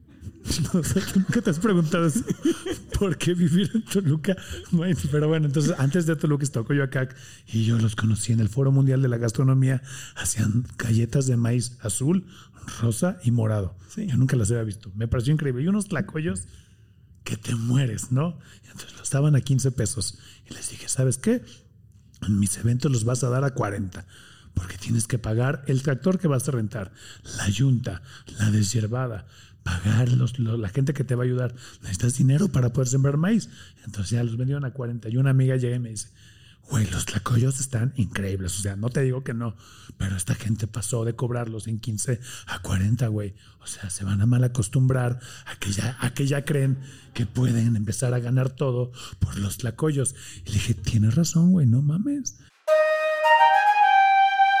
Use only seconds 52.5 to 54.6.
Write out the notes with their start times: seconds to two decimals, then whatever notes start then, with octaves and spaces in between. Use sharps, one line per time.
52.68 D#5
53.24 A#5
53.39 G5
53.53 G#5
53.67 G#5
53.82 G5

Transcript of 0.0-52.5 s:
No, ¿tú nunca te has preguntado eso? por qué vivir en Toluca. Bueno, pero bueno, entonces antes de Toluca estaba Coyoacac y yo los conocí en el Foro Mundial de la Gastronomía. Hacían galletas de maíz azul, rosa y morado. Sí. Yo nunca las había visto. Me pareció increíble. Y unos tlacoyos que te mueres, ¿no? Y entonces los daban a 15 pesos. Y les dije, ¿sabes qué? En mis eventos los vas a dar a 40. Porque tienes que pagar el tractor que vas a rentar, la yunta, la deshiervada, pagar los, lo- la gente que te va a ayudar. Necesitas dinero para poder sembrar maíz. Entonces ya los vendieron a 40. Y una amiga llega y me dice, güey, los tlacoyos están increíbles. O sea, no te digo que no, pero esta gente pasó de cobrarlos en 15 a 40, güey. O sea, se van a mal acostumbrar a que ya, a que ya creen que pueden empezar a ganar todo por los tlacoyos. Y le dije, tienes razón, güey, no mames.